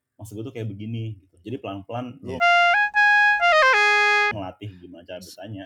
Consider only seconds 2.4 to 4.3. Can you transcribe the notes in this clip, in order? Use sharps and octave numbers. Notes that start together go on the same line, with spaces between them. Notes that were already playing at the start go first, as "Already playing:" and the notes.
F5
G#5
G#5
F5
D#5
C5
G#4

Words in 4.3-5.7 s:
ngelatih gimana cara bertanya.